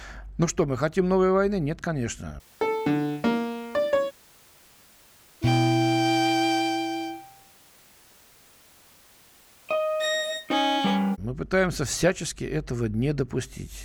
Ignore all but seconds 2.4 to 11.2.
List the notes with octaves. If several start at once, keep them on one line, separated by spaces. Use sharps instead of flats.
A4
D3
A#3
D5
C#5
B2 E4 G5
D#5
A#6
C#4 D#4
G3 A#4 B4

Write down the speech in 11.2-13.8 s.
Мы пытаемся всячески этого не допустить.